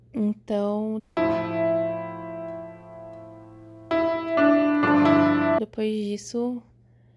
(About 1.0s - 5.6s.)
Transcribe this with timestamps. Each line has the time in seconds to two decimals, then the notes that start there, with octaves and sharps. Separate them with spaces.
1.17 A2 F3 E4
3.91 E4
4.37 D4
4.83 G2 D3 F3 D4
5.05 E4